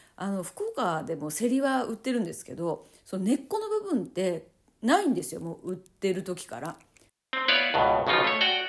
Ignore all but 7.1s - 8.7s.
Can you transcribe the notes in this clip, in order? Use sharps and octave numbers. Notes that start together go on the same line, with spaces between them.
C4
B3 E4 B4 C#5 D5 F5
C#2 G2 B2
B1 C#3 F3 D#4 F4
A3 C#5
F#4 D5 G5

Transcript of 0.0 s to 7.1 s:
あの、福岡でもセリは売ってるんですけど、その根っこの部分ってないんですよ、もう売ってる時から。